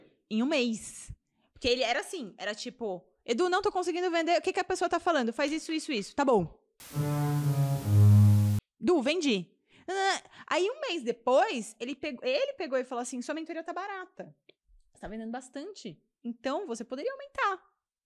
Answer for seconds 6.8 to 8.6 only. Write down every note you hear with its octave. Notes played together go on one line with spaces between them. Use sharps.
D3
C#3
G#2